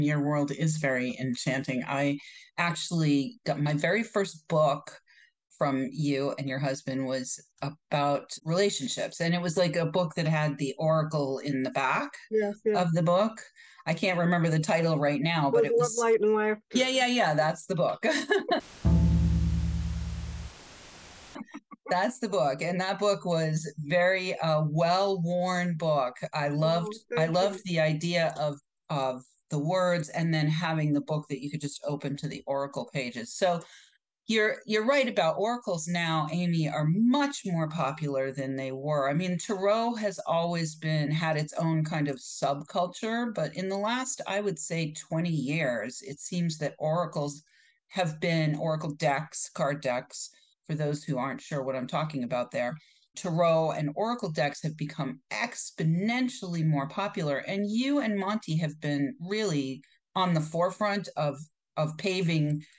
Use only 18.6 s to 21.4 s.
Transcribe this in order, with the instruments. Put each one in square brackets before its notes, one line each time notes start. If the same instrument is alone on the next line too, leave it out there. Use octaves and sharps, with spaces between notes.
[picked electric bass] A1 D2 E3 F3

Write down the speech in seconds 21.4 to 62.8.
that's the book, and that book was very uh, well worn book. I oh, loved. Oh, I loved the idea of of the words, and then having the book that you could just open to the oracle pages. So you're you're right about oracles now amy are much more popular than they were i mean tarot has always been had its own kind of subculture but in the last i would say 20 years it seems that oracles have been oracle decks card decks for those who aren't sure what i'm talking about there tarot and oracle decks have become exponentially more popular and you and monty have been really on the forefront of of paving